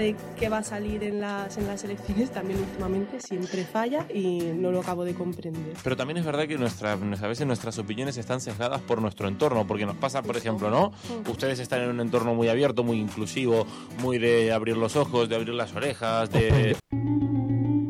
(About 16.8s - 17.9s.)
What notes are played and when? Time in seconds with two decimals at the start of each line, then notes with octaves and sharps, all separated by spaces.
16.92 A#2 C#4
17.07 D4
17.21 A#2 C#4
17.35 C4
17.49 A#2 C#4
17.65 D4